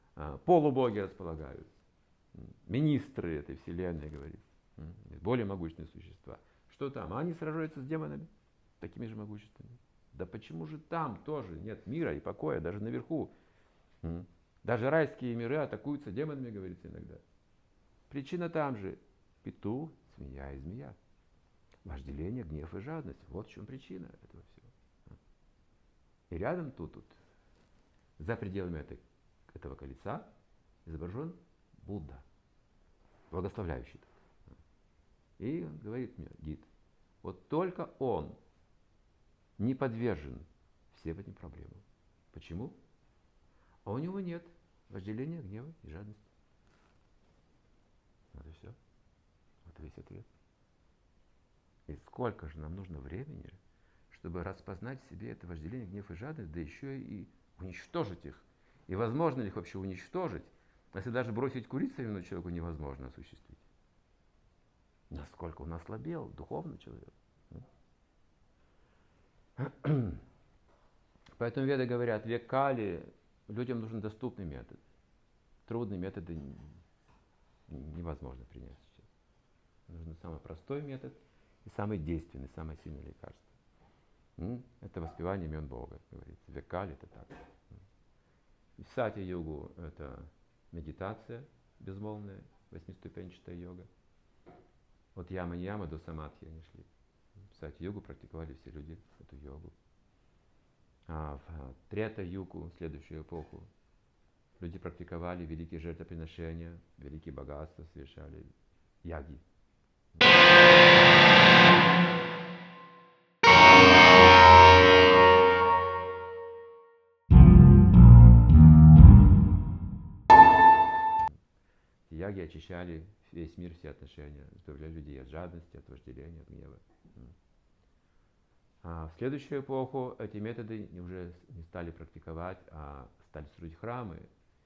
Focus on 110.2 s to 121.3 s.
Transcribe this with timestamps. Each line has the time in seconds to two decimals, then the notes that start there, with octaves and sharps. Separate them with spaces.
110.22 F3 B3
113.44 A#4 C#5
117.30 F#1 C2 F3
117.94 A#1
118.49 D#2
118.96 F1 A#1 G2
120.30 A5